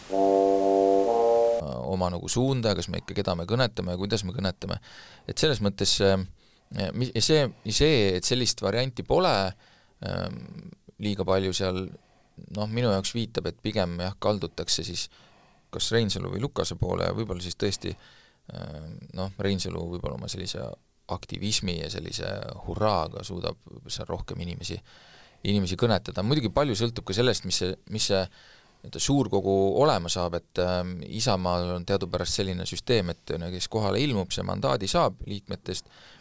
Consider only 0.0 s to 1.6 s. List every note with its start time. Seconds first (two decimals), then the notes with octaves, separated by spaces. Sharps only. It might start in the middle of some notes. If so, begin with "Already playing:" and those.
0.11 G2
0.58 G2
1.04 A#2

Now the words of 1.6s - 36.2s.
oma nagu suunda, kas me ikka, keda me kõnetame ja kuidas me kõnetame. et selles mõttes see, see, et sellist varianti pole, ähm, liiga palju seal noh, minu jaoks viitab, et pigem jah, kaldutakse siis kas Reinsalu või Lukase poole ja võib-olla siis tõesti noh, Reinsalu võib-olla oma sellise aktivismi ja sellise hurraaga suudab seal rohkem inimesi, inimesi kõnetada, muidugi palju sõltub ka sellest, mis see, mis see nii-öelda suurkogu olema saab, et äh, Isamaal on teadupärast selline süsteem, et kes kohale ilmub, see mandaadi saab liikmetest